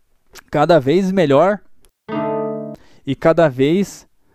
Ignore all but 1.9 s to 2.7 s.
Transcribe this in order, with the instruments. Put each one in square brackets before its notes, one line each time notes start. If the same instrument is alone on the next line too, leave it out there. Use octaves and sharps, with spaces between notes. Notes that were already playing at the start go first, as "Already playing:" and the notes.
[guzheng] A3
D#4
D3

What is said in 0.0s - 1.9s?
cada vez melhor